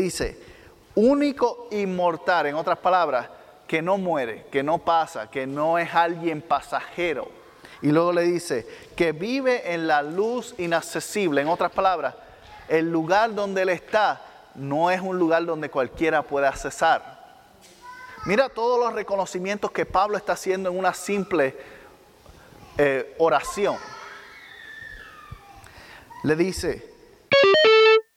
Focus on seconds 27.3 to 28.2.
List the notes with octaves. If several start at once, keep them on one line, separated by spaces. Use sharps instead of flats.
C#5
G4
D#5
A4